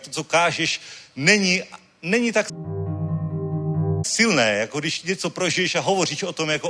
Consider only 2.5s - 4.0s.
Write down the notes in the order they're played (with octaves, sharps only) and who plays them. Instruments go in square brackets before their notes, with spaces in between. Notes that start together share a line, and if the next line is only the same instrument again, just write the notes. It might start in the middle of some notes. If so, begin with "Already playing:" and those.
Already playing: [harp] D#3 G3 C4
G2
D#3
C4
G3
D#3
G2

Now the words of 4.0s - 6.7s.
silné, jako když něco prožiješ a hovoříš o tom jako